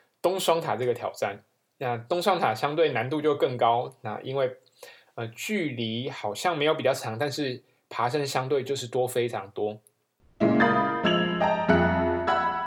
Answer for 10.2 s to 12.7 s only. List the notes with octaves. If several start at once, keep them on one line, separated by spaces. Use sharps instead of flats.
A#2 C#3 G#3 E4
A#4 F5 B5 D#6 G6 A6
F3 G#3 E6 G#6 F7 F#7
D#5 G5 A5 A#5
F2 G#4 E5 F#6 C#7
F#5 B5 E6 G#6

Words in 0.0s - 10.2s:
东双塔这个挑战。那东双塔相对难度就更高。那因为呃，距离好像没有比较长，但是爬升相对就是多非常多。